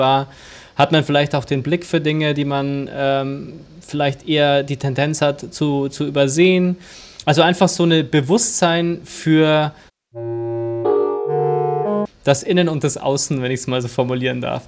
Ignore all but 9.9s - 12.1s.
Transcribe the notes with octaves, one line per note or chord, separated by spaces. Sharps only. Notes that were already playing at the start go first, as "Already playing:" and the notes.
A#2
D4 F#4 G#4 A#4
D3
G#3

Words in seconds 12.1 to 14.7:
das Innen und das Außen, wenn ich es mal so formulieren darf.